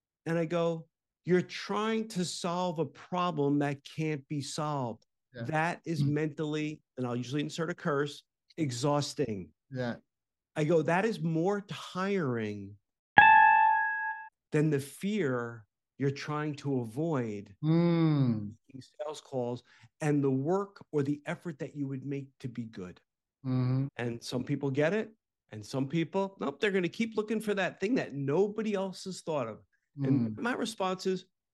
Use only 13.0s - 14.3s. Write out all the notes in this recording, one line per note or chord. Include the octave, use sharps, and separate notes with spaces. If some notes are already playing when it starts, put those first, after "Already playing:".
G#5 A5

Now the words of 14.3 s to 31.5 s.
than the fear you're trying to avoid Mm. sales calls and the work or the effort that you would make to be good. hmm And some people get it, and some people, nope, they're going to keep looking for that thing that nobody else has thought of. Mm. And my response is,